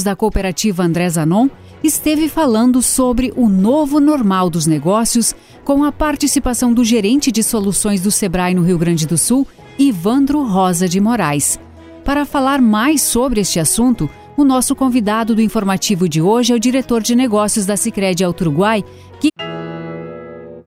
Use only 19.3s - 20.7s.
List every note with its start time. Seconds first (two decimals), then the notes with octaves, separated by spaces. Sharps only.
19.39 E2 A#2 E3 G#4 E5 F7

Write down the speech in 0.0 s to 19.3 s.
da cooperativa André Zanon esteve falando sobre o novo normal dos negócios com a participação do gerente de soluções do Sebrae no Rio Grande do Sul, Ivandro Rosa de Moraes. Para falar mais sobre este assunto, o nosso convidado do informativo de hoje é o diretor de negócios da Sicredi Alto Uruguai, que